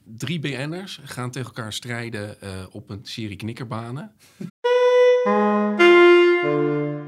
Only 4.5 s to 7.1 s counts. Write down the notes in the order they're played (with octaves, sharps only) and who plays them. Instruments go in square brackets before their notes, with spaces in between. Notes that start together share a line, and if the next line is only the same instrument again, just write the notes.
[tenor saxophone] B4
G#3
F4
D3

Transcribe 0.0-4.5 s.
Drie BN'ers gaan tegen elkaar strijden op een serie knikkerbanen.